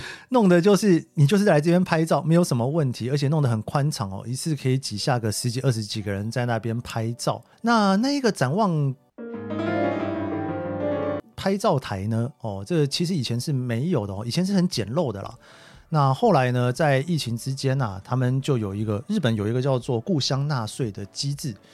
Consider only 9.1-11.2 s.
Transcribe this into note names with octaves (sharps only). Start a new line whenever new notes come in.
A#3
G#2
G#2 D#4
E4
F3 F4
D4
G3 C#4
D#4
G2 E4
D#4
G2
D#3
F3
G2
G#3 D4
C#4
D3
D4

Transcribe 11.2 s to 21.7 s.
拍照台呢，哦，这其实以前是没有的哦，以前是很简陋的啦。那后来呢，在疫情之间啊，他们就有一个日本有一个叫做故乡纳税的机制。